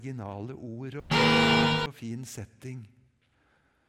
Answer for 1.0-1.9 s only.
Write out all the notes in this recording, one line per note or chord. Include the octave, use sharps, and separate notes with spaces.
D#3 A#3 G#4 A#4 B4